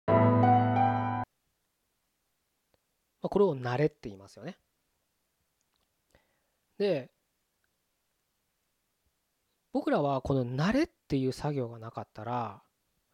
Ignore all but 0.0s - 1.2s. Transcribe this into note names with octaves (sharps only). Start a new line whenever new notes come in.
A2 G3 B3 E4 E5
F#5
G5